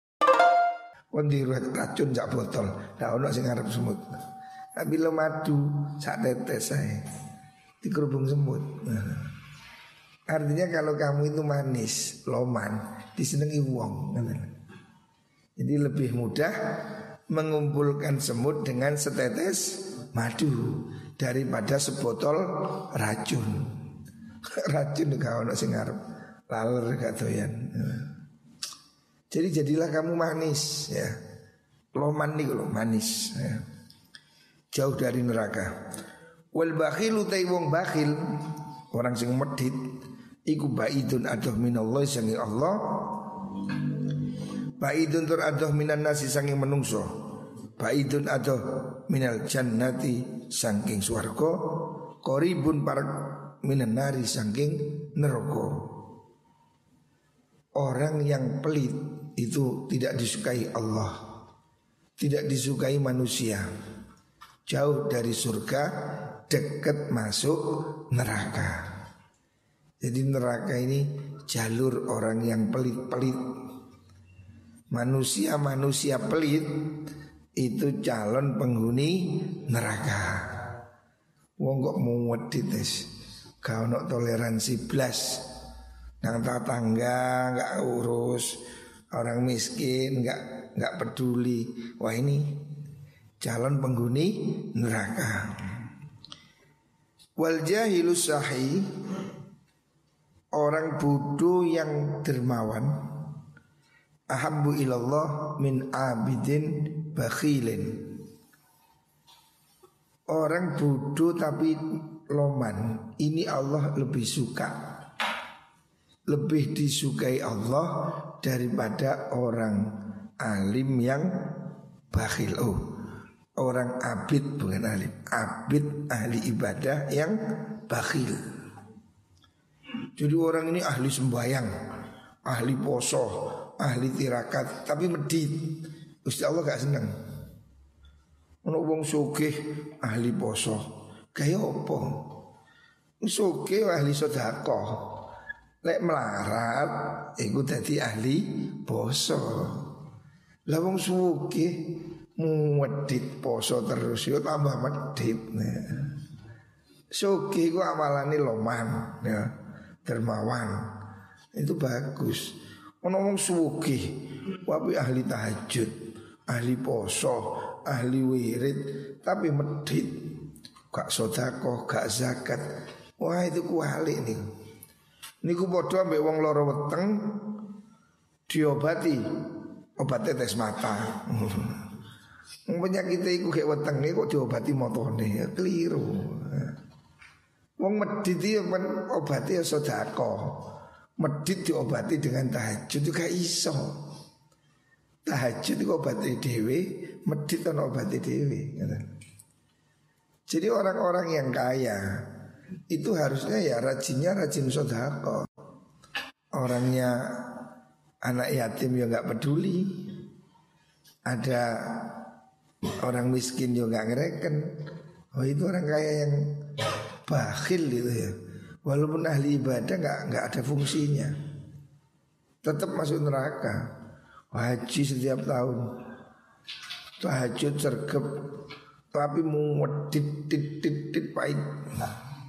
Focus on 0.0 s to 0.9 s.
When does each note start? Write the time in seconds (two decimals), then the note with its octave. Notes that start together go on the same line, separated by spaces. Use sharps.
0.21 D5
0.27 C5
0.33 A#4
0.39 F5